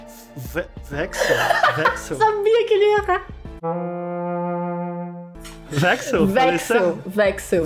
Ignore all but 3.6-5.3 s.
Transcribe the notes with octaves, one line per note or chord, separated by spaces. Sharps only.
E3
F3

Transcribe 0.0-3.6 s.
Ve Vexel. Vexel. Sabia que ele ia errar.